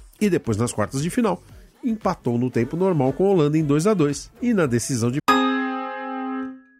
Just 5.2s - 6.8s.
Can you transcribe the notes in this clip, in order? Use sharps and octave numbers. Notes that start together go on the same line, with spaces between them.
C4 G#4 D#6 G#6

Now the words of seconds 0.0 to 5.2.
e depois nas quartas de final, empatou no tempo normal com a Holanda em 2 a 2 e na decisão de